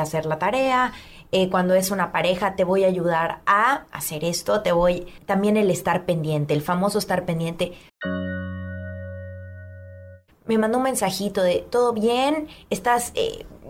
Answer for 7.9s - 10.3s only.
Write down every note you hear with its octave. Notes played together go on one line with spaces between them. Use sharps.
F#2 C#5 D#5 F#6 A#6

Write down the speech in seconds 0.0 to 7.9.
hacer la tarea. Eh, cuando es una pareja, te voy a ayudar a hacer esto, te voy, también el estar pendiente, el famoso estar pendiente.